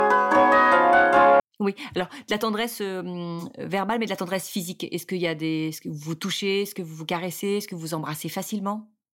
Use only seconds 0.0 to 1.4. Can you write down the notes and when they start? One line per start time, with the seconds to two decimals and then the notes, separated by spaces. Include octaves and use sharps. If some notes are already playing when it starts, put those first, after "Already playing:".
Already playing: G#3 C#4 F#4 G#4
0.10 B4
0.31 B3 D#4 C#5
0.52 D#5
0.71 F3 F5
0.93 F#5
1.13 G#3 C#4 F4 F5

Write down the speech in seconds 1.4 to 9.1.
Oui. Alors de la tendresse euh, verbale, mais de la tendresse physique. Est-ce qu'il y a des, est-ce que vous vous touchez, est-ce que vous vous caressez, est-ce que vous embrassez facilement?